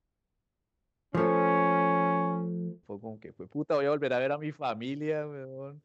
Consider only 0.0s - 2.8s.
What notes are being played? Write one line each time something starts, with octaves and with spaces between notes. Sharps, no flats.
F3 A3 C#4